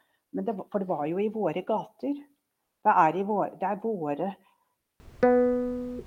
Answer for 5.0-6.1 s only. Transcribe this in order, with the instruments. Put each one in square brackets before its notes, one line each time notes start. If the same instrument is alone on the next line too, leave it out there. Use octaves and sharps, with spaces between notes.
[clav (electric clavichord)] B3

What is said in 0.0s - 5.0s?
Det, for det var jo i våre gater. Det er, våre, det er våre